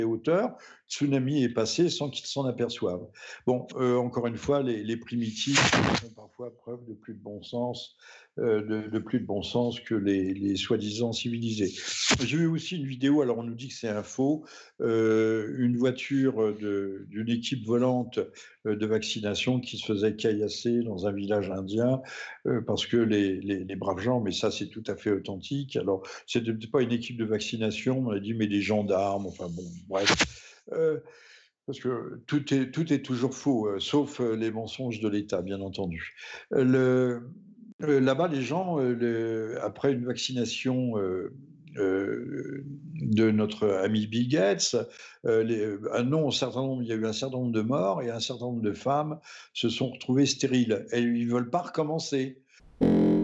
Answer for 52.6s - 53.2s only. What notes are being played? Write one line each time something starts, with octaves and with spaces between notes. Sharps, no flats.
F1